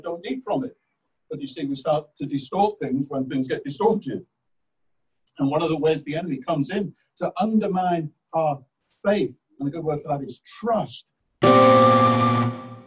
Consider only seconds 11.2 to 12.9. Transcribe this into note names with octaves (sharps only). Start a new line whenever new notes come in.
A#2 G3 B3 C4 D6